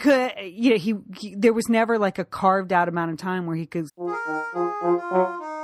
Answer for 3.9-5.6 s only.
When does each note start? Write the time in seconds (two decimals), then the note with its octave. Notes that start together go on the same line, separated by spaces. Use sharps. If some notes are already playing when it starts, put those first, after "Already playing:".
3.99 F3
4.07 G#4
4.12 A#4
4.27 D#3
4.54 F3 G#4
4.82 F3
4.97 F4
5.11 F#3
5.40 D#4